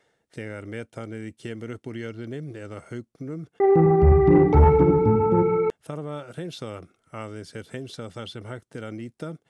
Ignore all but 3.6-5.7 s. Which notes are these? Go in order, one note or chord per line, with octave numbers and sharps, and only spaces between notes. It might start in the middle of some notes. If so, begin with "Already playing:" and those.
Already playing: G4
E3
D2
D3 F3
D2 A4
D3 F3
A2
F3